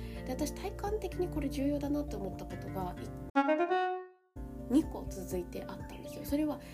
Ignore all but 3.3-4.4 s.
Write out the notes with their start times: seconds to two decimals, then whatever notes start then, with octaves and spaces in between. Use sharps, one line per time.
3.36 C#4
3.48 D#4
3.59 F4
3.70 F#4